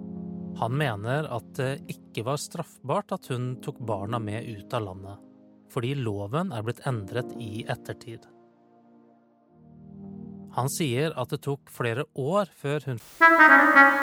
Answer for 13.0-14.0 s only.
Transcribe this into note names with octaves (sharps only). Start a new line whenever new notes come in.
E4
D#4
C#4
D4
C#4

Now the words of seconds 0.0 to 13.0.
Han mener at det ikke var straffbart at hun tok barna med ut av landet, fordi loven er blitt endret i ettertid. Han sier at det tok flere år før hun